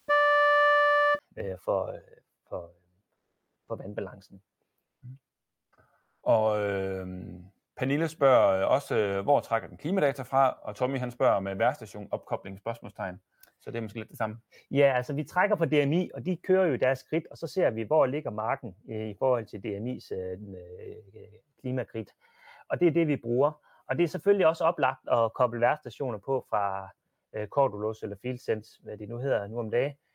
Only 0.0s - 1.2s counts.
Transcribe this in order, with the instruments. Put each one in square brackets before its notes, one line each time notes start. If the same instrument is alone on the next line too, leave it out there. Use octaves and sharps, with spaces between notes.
[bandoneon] D5